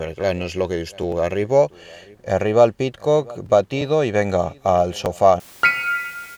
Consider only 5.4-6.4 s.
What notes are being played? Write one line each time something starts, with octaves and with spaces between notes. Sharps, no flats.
F6 B6 C#7 D#7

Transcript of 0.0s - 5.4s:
perquè clar, no és el que dius tu, arribo, arriba el Pitcock, batido i venga, al sofà.